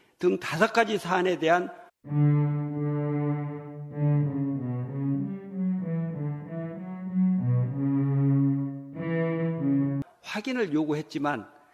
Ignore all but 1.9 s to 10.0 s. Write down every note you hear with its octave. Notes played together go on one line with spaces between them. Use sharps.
D3
D3
D3
C#3
B2
C#3
G3
F#3
E3
D3
E3
F#3
F#3
B2
C#3
E3
C#3